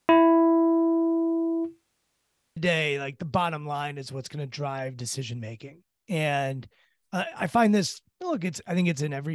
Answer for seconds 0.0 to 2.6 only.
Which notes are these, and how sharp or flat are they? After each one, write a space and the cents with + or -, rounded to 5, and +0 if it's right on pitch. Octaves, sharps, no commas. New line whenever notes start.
E4 +5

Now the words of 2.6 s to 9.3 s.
day, like the bottom line is what's going to drive decision making. And uh, I find this look, it's I think it's in every